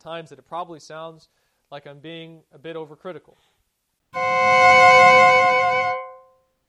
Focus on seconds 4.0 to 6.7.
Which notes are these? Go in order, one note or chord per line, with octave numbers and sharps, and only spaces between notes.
C5 F#5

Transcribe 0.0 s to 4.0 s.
times that it probably sounds like I'm being a bit overcritical.